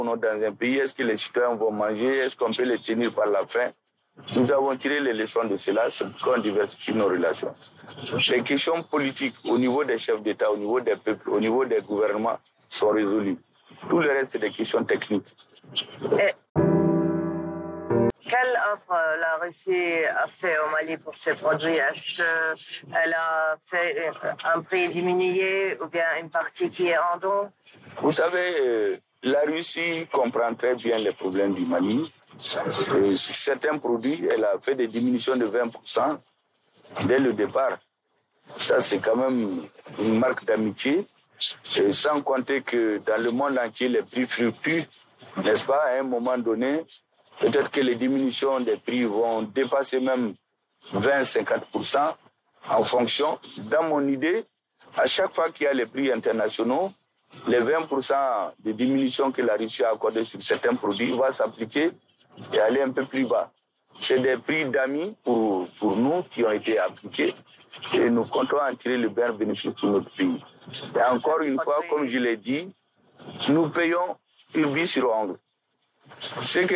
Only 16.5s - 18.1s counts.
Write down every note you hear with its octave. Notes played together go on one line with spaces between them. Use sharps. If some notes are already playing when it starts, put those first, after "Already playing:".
F2 E3 G3
A#2 G3 A#3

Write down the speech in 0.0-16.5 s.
non dans un pays, est-ce que les citoyens vont manger, est-ce qu'on peut les tenir par la faim. Nous avons tiré les leçons de cela, c'est pourquoi on diversifie nos relations. Les questions politiques au niveau des chefs d'État, au niveau des peuples, au niveau des gouvernements sont résolues. Tout le reste, c'est des questions techniques. Et